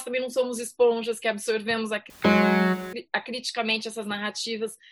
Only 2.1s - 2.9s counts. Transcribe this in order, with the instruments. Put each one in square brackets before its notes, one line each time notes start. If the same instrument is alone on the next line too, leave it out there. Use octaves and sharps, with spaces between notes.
[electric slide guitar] F#3 [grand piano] G#3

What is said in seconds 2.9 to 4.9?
acriticamente essas narrativas